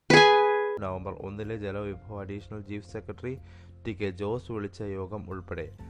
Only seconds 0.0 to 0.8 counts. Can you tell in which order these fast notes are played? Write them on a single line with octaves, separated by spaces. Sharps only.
B4 G#4 G#5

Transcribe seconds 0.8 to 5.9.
നവംബർ ഒന്നിലെ ജലവിഭവ additional chief secretary T K Jose വിളിച്ച യോഗം ഉൾപ്പെടെ